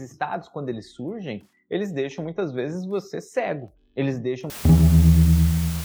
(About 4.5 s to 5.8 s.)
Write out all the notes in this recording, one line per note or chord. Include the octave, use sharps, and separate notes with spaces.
D#2 E3